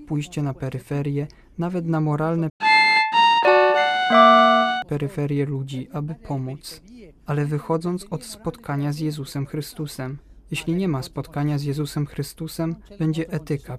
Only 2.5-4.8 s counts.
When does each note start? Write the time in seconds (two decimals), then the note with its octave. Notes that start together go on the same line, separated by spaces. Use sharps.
2.63 A5 C7
3.14 A#5
3.45 F#4 D5 A5
3.78 F#5 C7
4.10 A#3 E5 D6